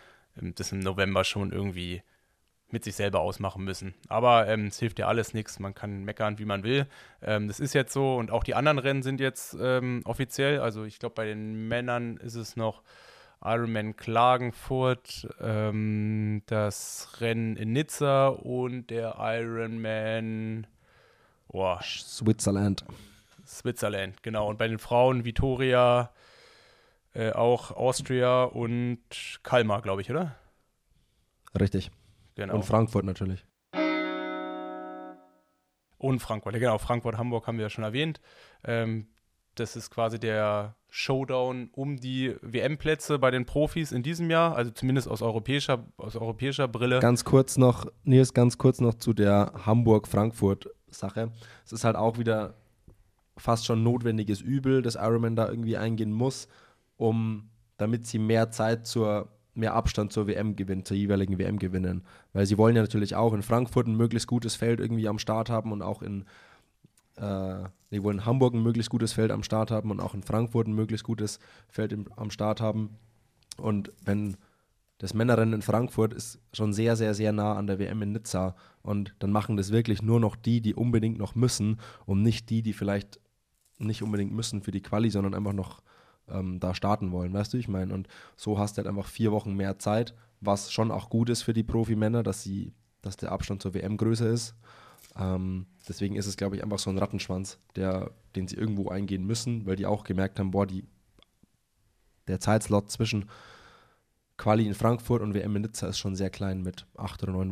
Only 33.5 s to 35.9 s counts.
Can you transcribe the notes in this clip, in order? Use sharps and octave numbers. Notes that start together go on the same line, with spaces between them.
F#3 C#4 D#4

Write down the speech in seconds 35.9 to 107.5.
Und Frankfurt, ja, genau. Frankfurt, Hamburg haben wir ja schon erwähnt. Ähm, das ist quasi der Showdown um die WM-Plätze bei den Profis in diesem Jahr, also zumindest aus europäischer, aus europäischer Brille. Ganz kurz noch, Nils, ganz kurz noch zu der Hamburg-Frankfurt-Sache. Es ist halt auch wieder fast schon notwendiges Übel, dass Ironman da irgendwie eingehen muss, um damit sie mehr Zeit zur mehr Abstand zur WM gewinnen, zur jeweiligen WM gewinnen. Weil sie wollen ja natürlich auch in Frankfurt ein möglichst gutes Feld irgendwie am Start haben und auch in, äh, die wollen in Hamburg ein möglichst gutes Feld am Start haben und auch in Frankfurt ein möglichst gutes Feld im, am Start haben. Und wenn das Männerrennen in Frankfurt ist schon sehr, sehr, sehr nah an der WM in Nizza und dann machen das wirklich nur noch die, die unbedingt noch müssen und nicht die, die vielleicht nicht unbedingt müssen für die Quali, sondern einfach noch ähm, da starten wollen, weißt du, ich meine. Und so hast du halt einfach vier Wochen mehr Zeit, was schon auch gut ist für die Profimänner, dass sie, dass der Abstand zur WM größer ist. Ähm, deswegen ist es, glaube ich, einfach so ein Rattenschwanz, der, den sie irgendwo eingehen müssen, weil die auch gemerkt haben, boah, die, der Zeitslot zwischen Quali in Frankfurt und WM in Nizza ist schon sehr klein mit acht oder neun